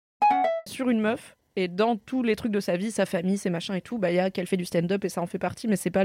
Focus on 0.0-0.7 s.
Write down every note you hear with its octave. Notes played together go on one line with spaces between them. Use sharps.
G#5
C#4 F#5
E5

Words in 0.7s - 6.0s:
série sur une meuf? Et dans tous les trucs de sa vie, sa famille, ses machins et tout, bah il y a qu'elle fait du stand-up et ça en fait partie, mais c'est pas